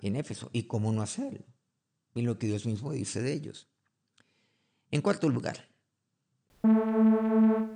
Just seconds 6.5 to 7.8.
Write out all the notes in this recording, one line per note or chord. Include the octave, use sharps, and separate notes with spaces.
A3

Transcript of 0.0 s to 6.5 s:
en Éfeso y cómo no hacerlo. Y lo que Dios mismo dice de ellos. En cuarto lugar,